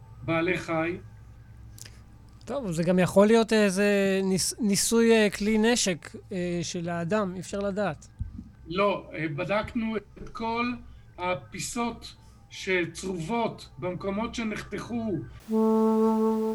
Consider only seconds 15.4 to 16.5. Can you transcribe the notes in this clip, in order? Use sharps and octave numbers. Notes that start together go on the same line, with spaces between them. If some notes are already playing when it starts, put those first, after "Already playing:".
A3